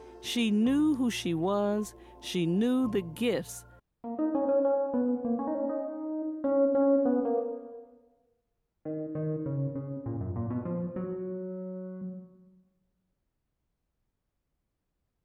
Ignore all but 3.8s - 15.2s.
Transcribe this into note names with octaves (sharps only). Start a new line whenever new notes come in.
A#3
D#4
C#4
C#4
C#4
B3
A#3
C#4
D#4
C#4
D#4
C#4
C#4
B3
A#3
D#3
D#3
C#3
C#3
A#2
F#2
A#2
B2
F3
F#3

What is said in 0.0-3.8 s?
She knew who she was, she knew the gifts